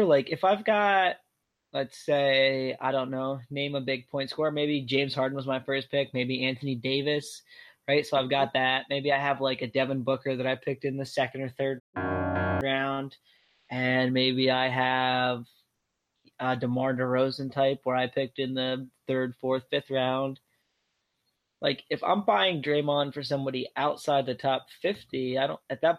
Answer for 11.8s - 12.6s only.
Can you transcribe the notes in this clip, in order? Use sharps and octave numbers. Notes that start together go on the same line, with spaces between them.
F#2 D#3 F#3 D4 F4
F#2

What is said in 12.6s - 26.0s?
round, and maybe I have a DeMar DeRozan type where I picked in the third, fourth, fifth round like if I'm buying Draymond for somebody outside the top 50, I don't at that